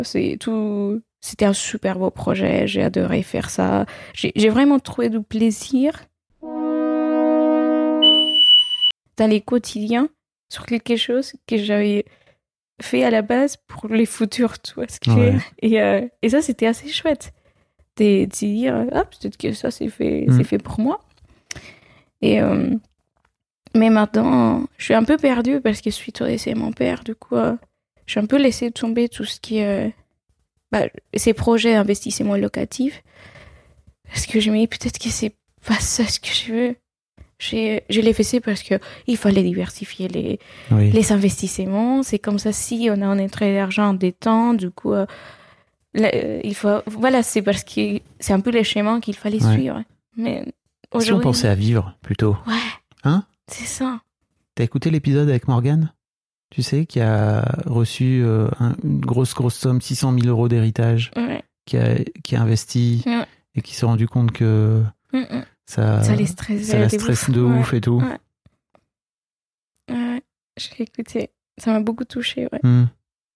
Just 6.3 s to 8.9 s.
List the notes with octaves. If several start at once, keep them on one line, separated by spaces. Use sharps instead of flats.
B3 D#4
F#7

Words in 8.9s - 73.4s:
dans les quotidiens sur quelque chose que j'avais fait à la base pour les futurs, tu vois ce que je Ouais. et, euh, et ça, c'était assez chouette. De, de dire, ah, peut-être que ça, c'est fait, Mm. c'est fait pour moi. Et, euh, mais maintenant, je suis un peu perdue parce que suite au décès de mon père, du coup, euh, j'ai un peu laissé tomber tout ce qui est. bah, ces projets d'investissement locatif. Parce que je me dis, peut-être que c'est pas ça ce que je veux. J'ai, je l'ai fait ça parce que il fallait diversifier les, Oui. les investissements. C'est comme ça, si on a un entrée d'argent en détend, du coup, euh, là, euh, il faut. Voilà, c'est parce que c'est un peu les schémas qu'il fallait Ouais. suivre. Mais Si on pensait à vivre plutôt. Ouais. Hein? C'est ça. T'as écouté l'épisode avec Morgane? Tu sais, qui a reçu euh, un- une grosse, grosse somme, 600 000 euros d'héritage, Ouais. qui a, qui a investi Ouais. et qui s'est rendu compte que Mm, mm. Ça, ça les stresse. ça la stresse de ouf et tout. Ouais. Ouais, je l'ai écouté. Ça m'a beaucoup touché, ouais. Hmm.